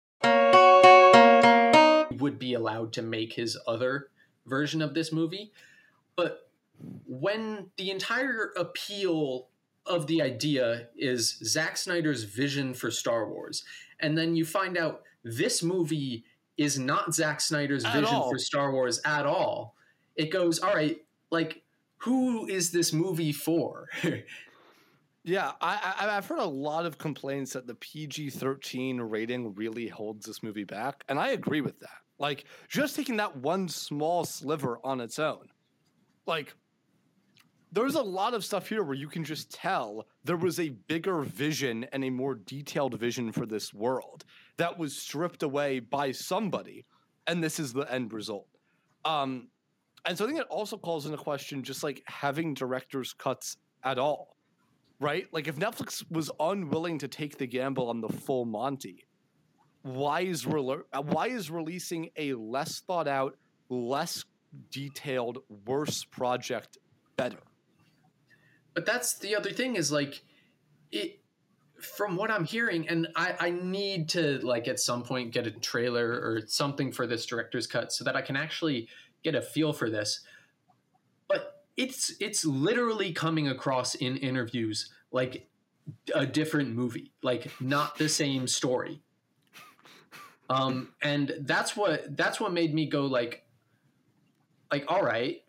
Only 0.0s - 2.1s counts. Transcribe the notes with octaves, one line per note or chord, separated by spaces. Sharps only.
A#3 C#5
F#4
F#4
A#3
A#3
D#4